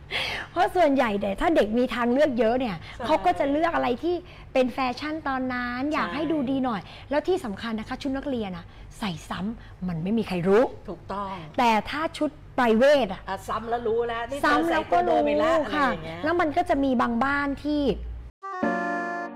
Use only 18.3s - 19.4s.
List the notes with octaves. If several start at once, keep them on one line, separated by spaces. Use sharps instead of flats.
G4
F#4
F#3 A#3 D4 F4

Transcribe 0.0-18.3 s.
เพราะส่วนใหญ่แต่ถ้าเด็กมีทางเลือกเยอะเนี่ยใช่เขาก็จะเลือกอะไรที่เป็นแฟชั่นตอนนั้น อยากใช่ให้ดูดีหน่อย แล้วที่สำคัญนะคะ ชุดนักเรียนอะ ใส่ซ้ำมันไม่มีใครรู้ถูกต้อง แต่ถ้าชุด private อะอะซ้ำแล้วรู้แล้วนี่ซ้ำแล้วก็เธอใส่ตัวเดิรู้ไปแล้วอะไรค่ะอย่างเงี้ยแล้วมันก็จะมีบางบ้านที่